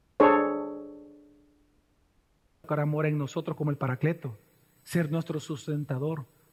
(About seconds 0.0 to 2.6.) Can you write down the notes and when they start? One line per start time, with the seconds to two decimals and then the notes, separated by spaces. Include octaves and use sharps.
0.20 D4 G#4 A4 C5 C#5